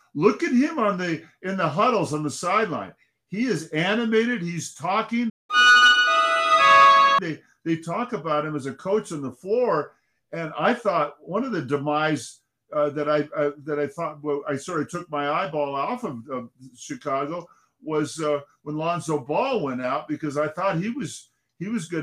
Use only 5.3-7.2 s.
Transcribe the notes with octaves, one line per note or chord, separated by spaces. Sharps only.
D#6 F#6
E5 D#6
C#5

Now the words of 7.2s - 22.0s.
They they talk about him as a coach on the floor, and I thought one of the demise uh, that I uh, that I thought well, I sort of took my eyeball off of, of Chicago was uh, when Lonzo Ball went out because I thought he was he was going